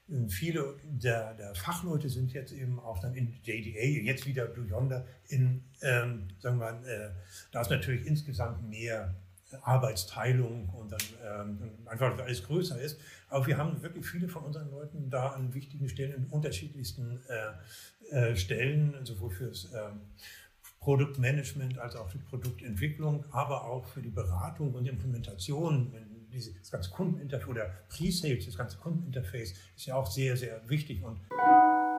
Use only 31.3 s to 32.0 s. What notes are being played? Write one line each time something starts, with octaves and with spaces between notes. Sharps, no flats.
B4
F#5
D#4